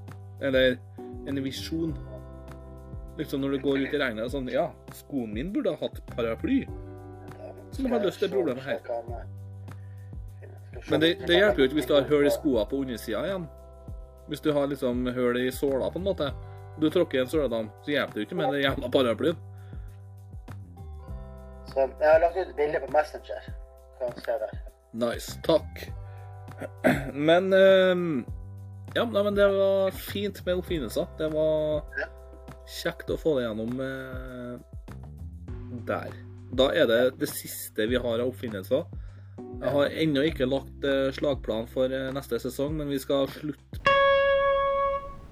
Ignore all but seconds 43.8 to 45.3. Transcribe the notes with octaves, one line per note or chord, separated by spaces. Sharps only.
C#5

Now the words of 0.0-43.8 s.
eller en visjon. Liksom når du går ut i regnet og sånn Ja, skoen min burde ha hatt paraply. Som har løst det problemet her. Men det, det hjelper jo ikke hvis du har hull i skoene på undersida igjen. Hvis du har liksom hull i såla, på en måte. Du tråkker i en søledam, så hjelper det jo ikke med den jævla paraplyen. Så jeg har lagt ut bilde på Messenger. Kan se der. Nice. Takk. Men ehm, Ja, nei, men det var fint med oppfinnelser. Det var kjekt å få det gjennom eh, der. Da er det det siste vi har av oppfinnelser. Jeg har ennå ikke lagt eh, slagplan for eh, neste sesong, men vi skal slutte